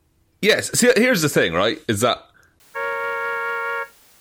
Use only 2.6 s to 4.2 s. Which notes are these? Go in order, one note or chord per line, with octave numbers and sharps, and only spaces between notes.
A#4 C#5